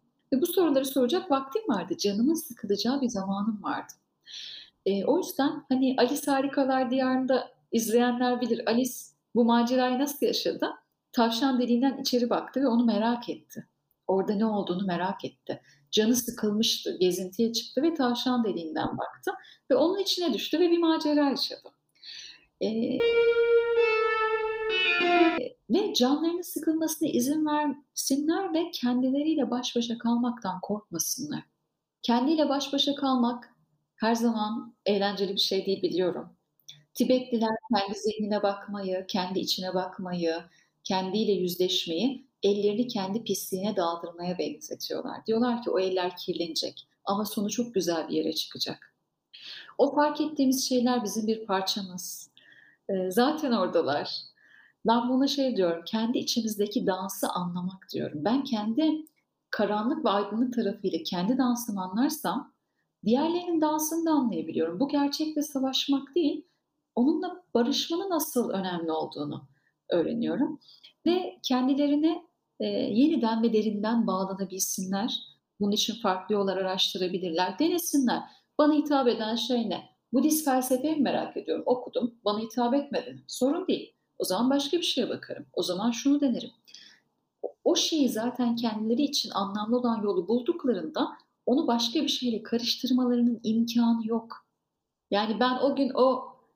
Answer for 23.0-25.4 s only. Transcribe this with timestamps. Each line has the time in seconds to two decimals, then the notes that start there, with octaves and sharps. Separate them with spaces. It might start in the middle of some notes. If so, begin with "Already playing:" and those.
Already playing: A#4
23.76 A4
24.69 F#4
24.85 F4
25.00 F4
25.16 E4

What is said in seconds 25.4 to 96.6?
ve canlarının sıkılmasına izin versinler ve kendileriyle baş başa kalmaktan korkmasınlar. Kendiyle baş başa kalmak her zaman eğlenceli bir şey değil biliyorum. Tibetliler kendi zihnine bakmayı, kendi içine bakmayı, kendiyle yüzleşmeyi ellerini kendi pisliğine daldırmaya benzetiyorlar. Diyorlar ki o eller kirlenecek ama sonu çok güzel bir yere çıkacak. O fark ettiğimiz şeyler bizim bir parçamız. Ee, zaten oradalar. Ben buna şey diyorum, kendi içimizdeki dansı anlamak diyorum. Ben kendi karanlık ve aydınlık tarafıyla kendi dansımı anlarsam diğerlerinin dansını da anlayabiliyorum. Bu gerçekle savaşmak değil, onunla barışmanın nasıl önemli olduğunu öğreniyorum. Ve kendilerine e, yeniden ve derinden bağlanabilsinler. Bunun için farklı yollar araştırabilirler, denesinler. Bana hitap eden şey ne? Budist felsefeyi merak ediyorum. Okudum. Bana hitap etmedi? Sorun değil. O zaman başka bir şeye bakarım. O zaman şunu denerim. O şeyi zaten kendileri için anlamlı olan yolu bulduklarında onu başka bir şeyle karıştırmalarının imkanı yok. Yani ben o gün o